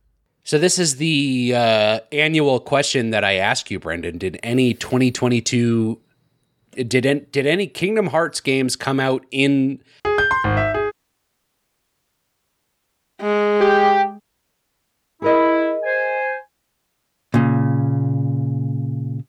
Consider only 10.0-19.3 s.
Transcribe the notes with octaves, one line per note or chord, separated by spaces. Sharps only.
G#4
G6
C6
G#1
E5
G#4
G#3
G4
E4 G#4 A#4 D#5
C5 G#5
A#2 C#3